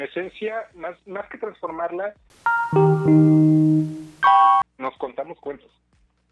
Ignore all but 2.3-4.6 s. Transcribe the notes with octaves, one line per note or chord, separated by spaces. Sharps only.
A#5 F6
D#3 G4
D#3 D#4
G5 B5 C#6 G6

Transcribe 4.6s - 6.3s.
nos contamos cuentos.